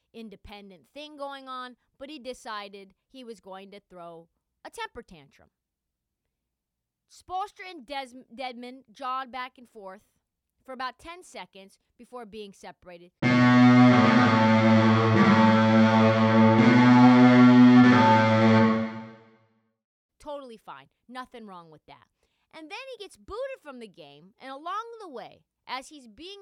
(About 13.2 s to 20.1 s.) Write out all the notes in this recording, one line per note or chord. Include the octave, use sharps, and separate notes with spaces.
B2
A2
B2
A2
G#2
A2
B2
B2
A2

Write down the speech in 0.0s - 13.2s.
independent thing going on, but he decided he was going to throw a temper tantrum. Spoelstra and Des- Dedmon jawed back and forth for about 10 seconds before being separated.